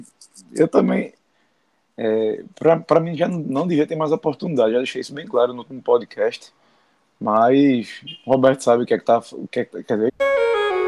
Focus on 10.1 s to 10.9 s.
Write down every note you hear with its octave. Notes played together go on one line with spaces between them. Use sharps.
C#5
A#4
G#4
F#4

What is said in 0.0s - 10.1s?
eu também, é, para mim já não devia ter mais oportunidade, já deixei isso bem claro no último podcast, mas o Roberto sabe o que é que tá, o que é, quer dizer, eu